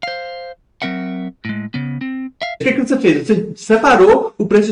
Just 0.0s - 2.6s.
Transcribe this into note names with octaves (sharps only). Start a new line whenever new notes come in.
C5 F5
F#3 C4 A#4 E5 F#5
A2 G#3
C#3 B3
C4
E5 F5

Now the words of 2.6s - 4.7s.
o que, que você fez? Você separou o preço